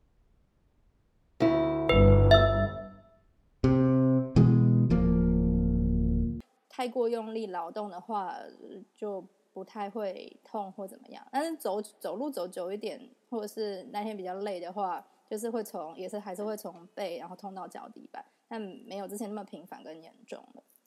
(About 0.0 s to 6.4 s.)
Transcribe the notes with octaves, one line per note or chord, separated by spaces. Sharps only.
D2 E4
G1 B4
E5 E6
C3
B2 E3 G#3
D1 F3 A#3